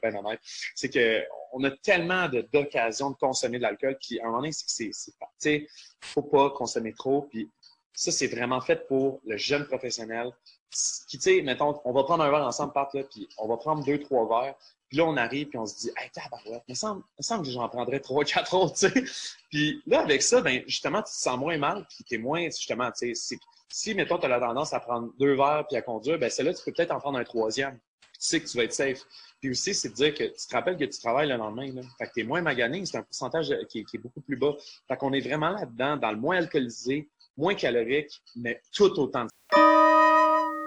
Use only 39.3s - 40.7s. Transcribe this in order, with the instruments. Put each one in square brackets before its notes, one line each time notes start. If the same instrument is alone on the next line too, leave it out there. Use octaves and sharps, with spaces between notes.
[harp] D#4 D5 [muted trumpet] D#5 [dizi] B5 [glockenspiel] D#6 A#6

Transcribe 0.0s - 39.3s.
bien honnête. C'est que on a tellement d'occasions de, consommer de l'alcool, puis à un moment donné, c'est c'est, sais, faut pas consommer trop, puis ça, c'est vraiment fait pour le jeune professionnel qui, tu sais, mettons, on va prendre un verre ensemble, Pat, là, puis on va prendre deux, trois verres, puis là, on arrive, puis on se dit, hey, tabarouette, il me semble, me semble que j'en prendrais trois, quatre autres, tu sais. Puis là, avec ça, ben, justement, tu te sens moins mal, puis t'es moins, justement, tu sais, si, mettons, tu as la tendance à prendre deux verres puis à conduire, ben, celle-là, tu peux peut-être en prendre un troisième. Tu sais que tu vas être safe. Puis aussi, c'est de dire que tu te rappelles que tu travailles le lendemain. Là. Fait que tu es moins magané, c'est un pourcentage qui est, qui est, beaucoup plus bas. Fait qu'on est vraiment là-dedans, dans le moins alcoolisé, moins calorique, mais tout autant de